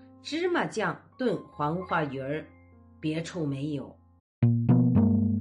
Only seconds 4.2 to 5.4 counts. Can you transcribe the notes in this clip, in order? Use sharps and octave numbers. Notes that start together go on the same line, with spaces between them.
A#2
B2 F3 A#3 B3
G2 G#3 A#3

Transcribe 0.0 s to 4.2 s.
芝麻酱炖黄花鱼儿，别处没有，